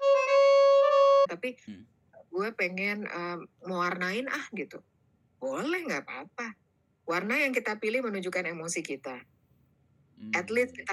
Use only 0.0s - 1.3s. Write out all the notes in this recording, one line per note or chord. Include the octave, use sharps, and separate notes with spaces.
C#5
C5
C#5
D5
C#5